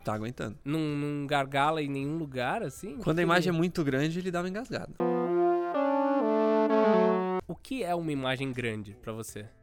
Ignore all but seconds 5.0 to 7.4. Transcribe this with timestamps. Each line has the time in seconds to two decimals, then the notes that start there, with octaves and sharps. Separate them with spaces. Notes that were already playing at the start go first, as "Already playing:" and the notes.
Already playing: F3 B3
5.28 F4
5.74 C#4 D4
6.22 A3
6.69 A3 C#4
6.84 G#3
6.93 F#3